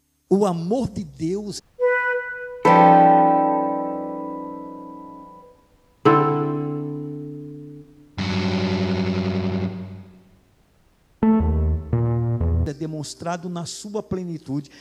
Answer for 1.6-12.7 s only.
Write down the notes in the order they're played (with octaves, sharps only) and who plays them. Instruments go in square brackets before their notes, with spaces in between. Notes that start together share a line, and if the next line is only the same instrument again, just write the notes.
[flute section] B4
[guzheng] F3 G3 [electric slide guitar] C#4 D#4 A4 [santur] B4
[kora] D3 C4 E4 A4
[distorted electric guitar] G2 F#3
[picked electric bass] A3
D#2
A#2
E2